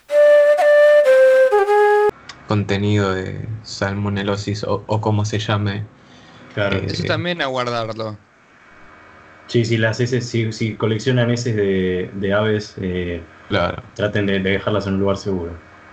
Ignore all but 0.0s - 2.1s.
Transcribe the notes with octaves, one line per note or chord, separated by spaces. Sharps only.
D5
F#5
D5
C5
G#4
G4
G#4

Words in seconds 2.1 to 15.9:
contenido de salmonelosis o, o como se llame. Claro. Eh, Eso también a guardarlo. Sí, si las heces, si, si coleccionan heces de, de aves, eh, Claro. traten de, de dejarlas en un lugar seguro.